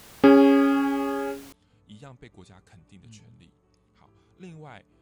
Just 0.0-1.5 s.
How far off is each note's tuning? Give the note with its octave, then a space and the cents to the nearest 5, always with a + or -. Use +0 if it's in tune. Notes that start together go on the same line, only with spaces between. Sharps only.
C#4 +0 G#4 -25